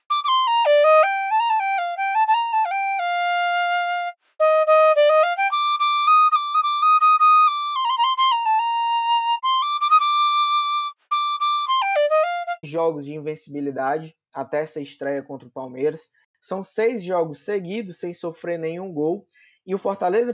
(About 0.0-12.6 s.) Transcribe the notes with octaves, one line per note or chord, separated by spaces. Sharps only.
D6
D6
C6
A#5
D5
D#5
G5
A5
A#5
A5
G5
F5
G5
A5
A5
A#5
A5
F5
G5
F5
D#5
D#5
D5
D#5
F5
G5
D6
D6
D#6
D#6
D6
D#6
D6
D#6
D#6
D#6
D6
C6
A#5
C6
A#5
C6
C6
A#5
A5
A#5
C6
D6
D6
D#6
D6
D6
D6
C6
G5
D5
D#5
F5
F5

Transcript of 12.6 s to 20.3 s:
jogos de invencibilidade até essa estreia contra o Palmeiras. São seis jogos seguidos sem sofrer nenhum gol. E o Fortaleza